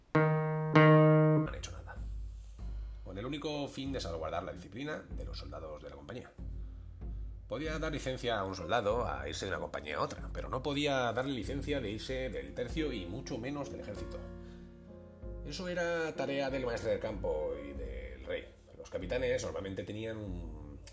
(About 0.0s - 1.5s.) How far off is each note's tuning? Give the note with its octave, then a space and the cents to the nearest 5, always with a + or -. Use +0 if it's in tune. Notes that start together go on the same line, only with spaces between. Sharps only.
D#3 +0
D#3 -10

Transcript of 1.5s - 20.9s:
han hecho nada. Con el único fin de salvaguardar la disciplina de los soldados de la compañía. Podía dar licencia a un soldado a irse de una compañía a otra, pero no podía darle licencia de irse del tercio y mucho menos del ejército. Eso era tarea del maestro del campo y del rey. Los capitanes normalmente tenían un